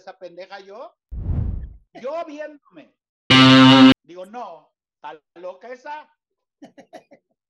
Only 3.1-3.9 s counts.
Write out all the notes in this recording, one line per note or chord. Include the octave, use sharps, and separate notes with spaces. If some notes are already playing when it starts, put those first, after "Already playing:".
C3